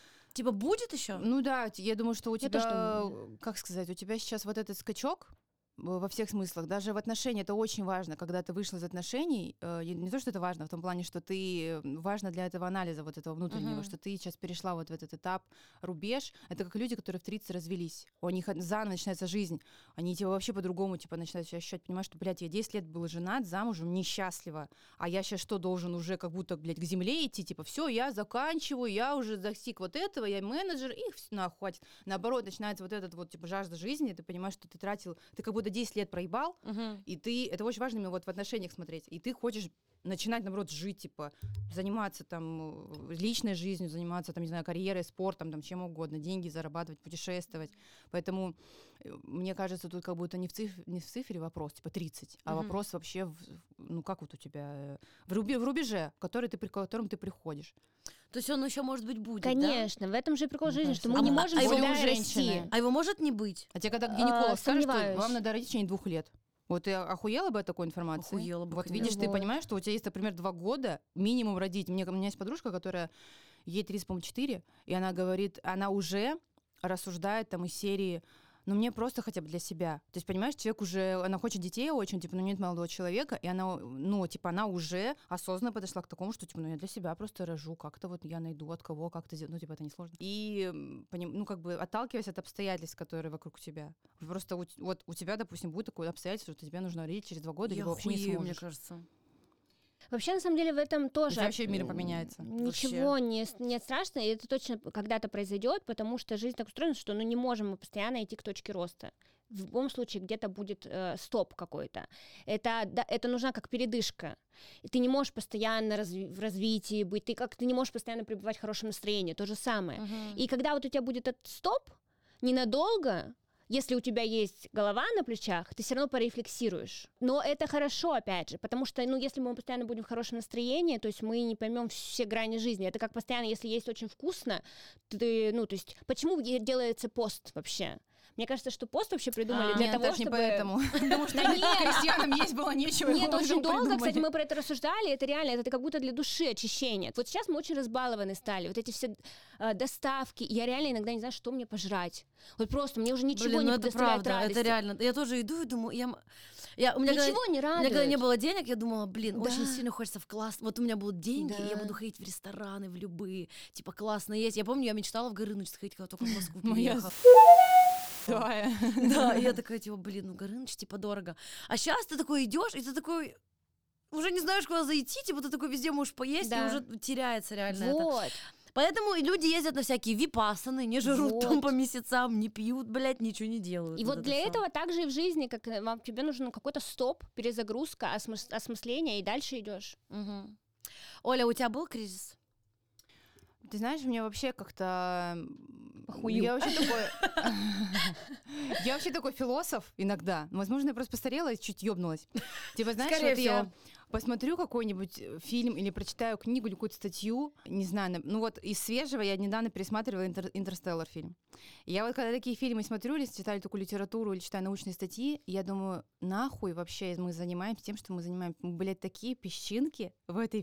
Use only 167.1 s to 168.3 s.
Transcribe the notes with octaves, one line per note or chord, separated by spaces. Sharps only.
B4
A5
F5
F#5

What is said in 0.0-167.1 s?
Типа, будет еще? ну да, я думаю, что у Я тебя, тоже как сказать, у тебя сейчас вот этот скачок э, во всех смыслах, даже в отношениях это очень важно, когда ты вышла из отношений, э, не то, что это важно, в том плане, что ты, важно для этого анализа вот этого внутреннего, Мгм. что ты сейчас перешла вот в этот этап, рубеж, это как люди, которые в 30 развелись, у них заново начинается жизнь, они типа вообще по-другому типа начинают себя ощущать, понимаешь, что, блядь, я 10 лет был женат, замужем, несчастлива, а я сейчас что, должен уже как будто, блядь, к земле идти, типа, все, я заканчиваю, я уже достиг вот этого, я менеджер, и всё, нахуй, хватит. Наоборот, начинается вот этот вот, типа, жажда жизни, ты понимаешь, что ты тратил, ты как будто 10 лет проебал, Мгм. и ты, это очень важно именно вот в отношениях смотреть, и ты хочешь начинать, наоборот, жить, типа, заниматься там э, личной жизнью, заниматься, там, не знаю, карьерой, спортом, там, чем угодно, деньги зарабатывать, путешествовать. Поэтому, э, мне кажется, тут как будто не в, циф- не в цифре вопрос, типа 30, а Мгм. вопрос вообще, в- ну, как вот у тебя, э, в, руби- в рубеже, который ты, при котором ты приходишь. То есть он еще, может быть, будет, да? Конечно, в этом же прикол жизни, что кажется, мы не а- можем а его у женщины? расти. А его может не быть? А тебе когда А, гинеколог скажет, что вам надо родить в течение двух лет, вот ты охуела бы от такой информации? Охуела бы, Вот конечно. видишь, ты понимаешь, что у тебя есть, например, два года минимум родить. Мне, у меня есть подружка, которая ей 30, по-моему, 4, и она говорит, она уже рассуждает там из серии, ну мне просто хотя бы для себя. То есть, понимаешь, человек уже, она хочет детей очень, типа, ну нет молодого человека, и она, ну, типа, она уже осознанно подошла к такому, что, типа, ну я для себя просто рожу, как-то вот я найду от кого, как-то сделать, ну, типа, это несложно. И, ну, как бы, отталкиваясь от обстоятельств, которые вокруг тебя. Просто у, вот у тебя, допустим, будет такое обстоятельство, что тебе нужно родить через два года, Я либо вообще не сможешь. мне кажется. Вообще, на самом деле, в этом тоже тебя вообще мир поменяется. Ничего не, с- не страшно, и это точно когда-то произойдет, потому что жизнь так устроена, что ну, не можем мы постоянно идти к точке роста. В любом случае где-то будет э, стоп какой-то. Это, да, это нужна как передышка. И ты не можешь постоянно разви- в развитии быть, ты как ты не можешь постоянно пребывать в хорошем настроении, то же самое. Мгм. И когда вот у тебя будет этот стоп, ненадолго, если у тебя есть голова на плечах, ты все равно порефлексируешь. Но это хорошо, опять же, потому что, ну, если мы постоянно будем в хорошем настроении, то есть мы не поймем все грани жизни. Это как постоянно, если есть очень вкусно, ты, ну, то есть, почему делается пост вообще? Мне кажется, что пост вообще придумали А, для Нет, того, даже не чтобы... поэтому. Потому что Да нет. крестьянам есть было нечего. Нет, очень долго, кстати, мы про это рассуждали, это реально, это как будто для души очищение. Вот сейчас мы очень разбалованы стали, вот эти все э, доставки, я реально иногда не знаю, что мне пожрать. Вот просто мне уже ничего Блин, не ну это правда, радости. это реально. Я тоже иду и думаю, я, я у меня когда- Ничего не У меня радует. когда не было денег, я думала, блин, Да. очень сильно хочется в класс. Вот у меня будут деньги, и я Да. буду ходить в рестораны, в любые, типа классно есть. Я помню, я мечтала в Горыныч сходить, когда только в Москву Моя переехала.